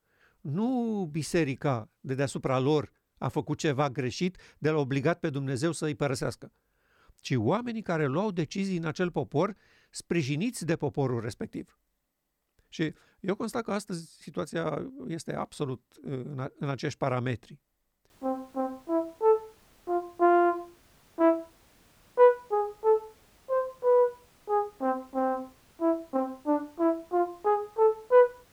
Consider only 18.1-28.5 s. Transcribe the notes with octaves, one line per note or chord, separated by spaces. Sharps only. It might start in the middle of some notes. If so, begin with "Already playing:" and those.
C4
C4
E4
A4
F4
F4
E4
B4
G#4
A4
C5
B4
G#4
C4
C4
E4
C4
D4
E4
F4
G#4
A4
B4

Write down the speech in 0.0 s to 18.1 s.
Nu biserica de deasupra lor a făcut ceva greșit de l-a obligat pe Dumnezeu să îi părăsească, ci oamenii care luau decizii în acel popor, sprijiniți de poporul respectiv. Și eu constat că astăzi situația este absolut uh, în, în acești parametri.